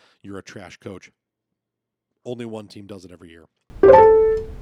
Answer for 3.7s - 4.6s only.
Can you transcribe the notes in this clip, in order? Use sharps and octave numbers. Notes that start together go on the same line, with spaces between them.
G4
C5
A5
A4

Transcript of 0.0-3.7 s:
you're a trash coach. Only one team does it every year.